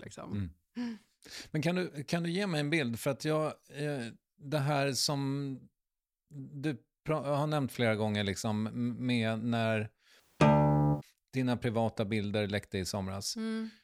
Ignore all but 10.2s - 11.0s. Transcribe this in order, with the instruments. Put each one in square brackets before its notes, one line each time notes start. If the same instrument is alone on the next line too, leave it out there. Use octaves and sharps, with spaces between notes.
[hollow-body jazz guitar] D2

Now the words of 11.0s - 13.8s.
dina privata bilder läckte i somras.